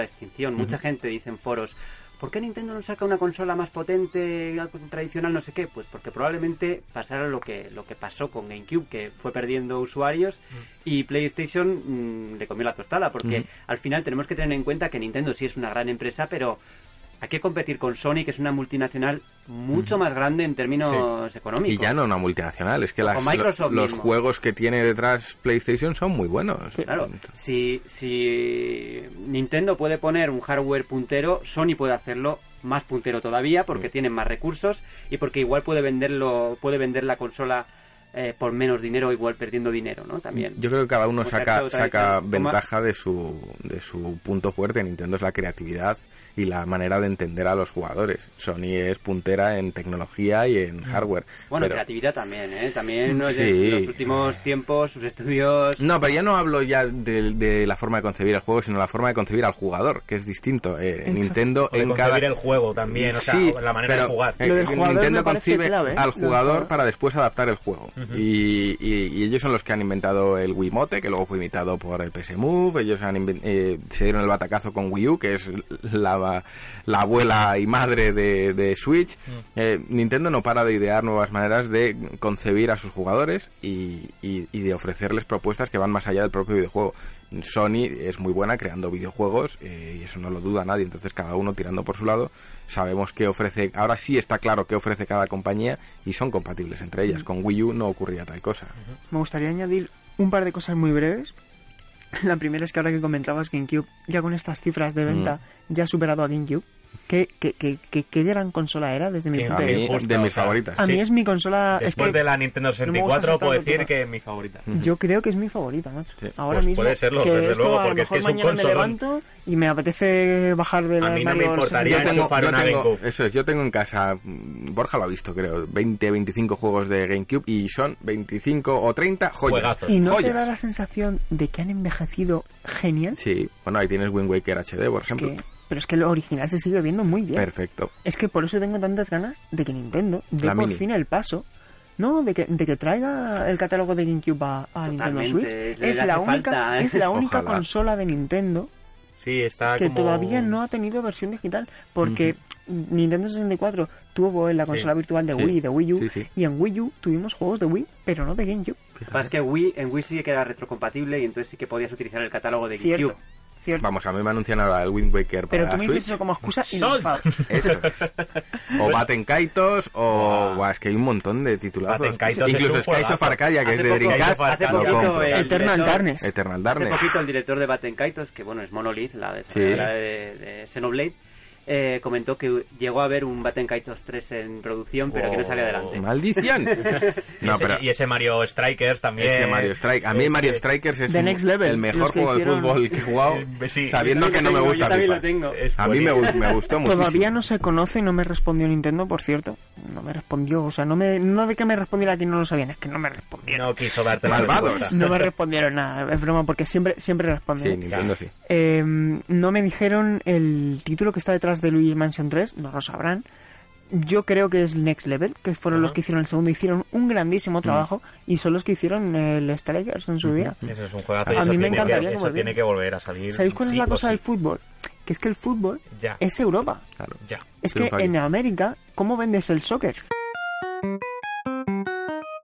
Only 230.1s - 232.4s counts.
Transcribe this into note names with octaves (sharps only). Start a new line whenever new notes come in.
A#4
F5
F#4
G3
B4
G#5
C4
G3
F#4
D#4
D#5